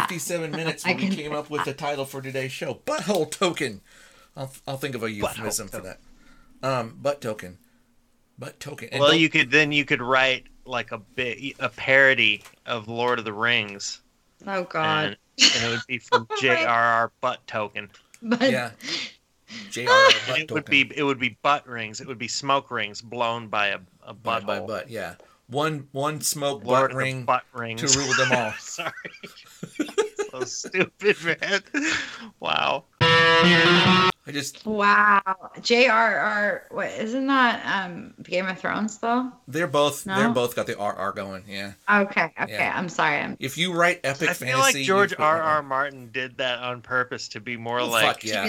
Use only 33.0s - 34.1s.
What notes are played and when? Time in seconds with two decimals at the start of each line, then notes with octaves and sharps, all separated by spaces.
33.02 E3
33.44 F3
33.55 E3
33.65 F3
33.75 F#3
33.87 F#3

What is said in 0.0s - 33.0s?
57 minutes I when we came up with the title for today's show. Butthole token. I'll I'll think of a euphemism for that. Um, butt token. Butt token. And well, you could then you could write like a bit a parody of Lord of the Rings, Oh God. and, and it would be from oh, J.R.R. Butt Token. But yeah. Jr. And butt it would be it would be butt rings. It would be smoke rings blown by a, a butt butthole. by butt. Yeah. One one smoke Lord butt ring butt rings. to rule them all. Sorry. so stupid, man. Wow.